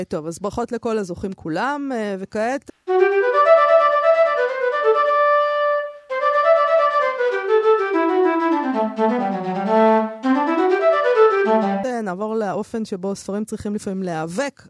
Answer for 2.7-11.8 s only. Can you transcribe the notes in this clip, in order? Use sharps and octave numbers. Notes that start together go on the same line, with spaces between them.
F#4
G4
G4
B4
D5
E5
D5
E5
D5
D5
E5
E5
D5
B4
C5
B4
D5
A4
D5
D5
C5
D5
D5
E5
D5
E5
D5
D5
C5
B4
G4
A4
A4
G4
E4
F#4
E4
E4
D4
C4
A3
A3
B3
G3
F#3
F#3
G3
A3
C4
D4
E4
F#4
G4
E5
D5
B4
A4
G4
A3
G3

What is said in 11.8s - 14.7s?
uh, נעבור לאופן שבו ספרים צריכים לפעמים להיאבק